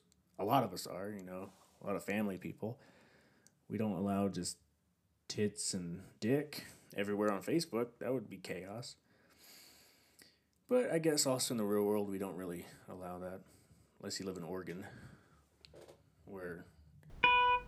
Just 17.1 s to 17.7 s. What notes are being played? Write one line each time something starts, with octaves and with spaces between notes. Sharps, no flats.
B4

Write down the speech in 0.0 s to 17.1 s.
A lot of us are, you know, a lot of family people. We don't allow just tits and dick everywhere on Facebook. That would be chaos. But I guess also in the real world, we don't really allow that unless you live in Oregon, where